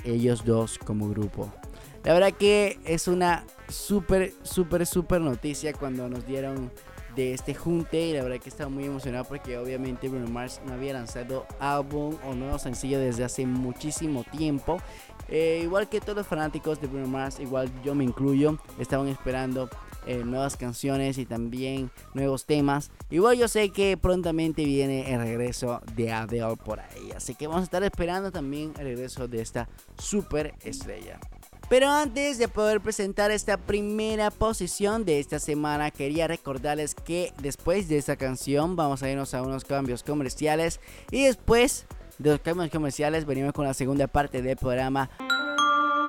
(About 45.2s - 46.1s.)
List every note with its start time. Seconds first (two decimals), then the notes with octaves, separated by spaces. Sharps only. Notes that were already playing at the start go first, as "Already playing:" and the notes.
Already playing: C4
45.30 F6
45.44 D4
45.58 D6